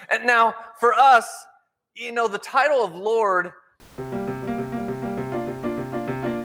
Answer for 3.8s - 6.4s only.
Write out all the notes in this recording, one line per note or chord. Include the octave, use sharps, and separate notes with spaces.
C3
G3 A#3
C3
G3
A#3
C3
G3 A#3
C3
G3 A#3
C3
A#3 D4 F4
C3
A#3 D4 F4
C3
A#3 D4 F4
C3
A#3 D4 F4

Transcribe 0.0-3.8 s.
And now, for us, you know, the title of Lord